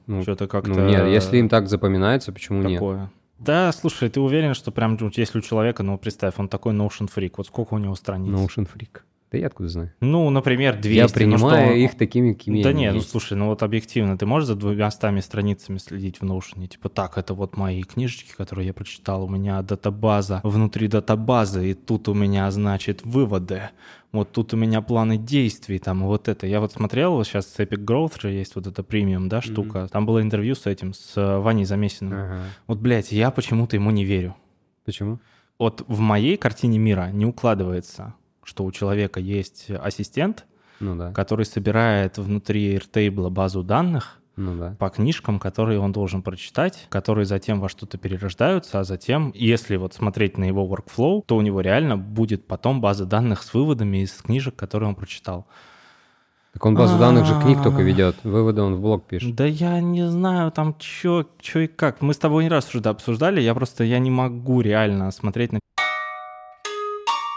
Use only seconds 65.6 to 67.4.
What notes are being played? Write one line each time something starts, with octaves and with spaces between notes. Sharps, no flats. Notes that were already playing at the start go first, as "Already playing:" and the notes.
D#5 F#5 D6 E6
G#4
A#5 C#6 D6